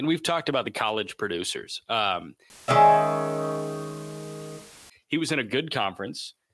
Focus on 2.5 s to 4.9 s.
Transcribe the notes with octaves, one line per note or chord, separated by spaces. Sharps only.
D#3 G#3 C#4 E5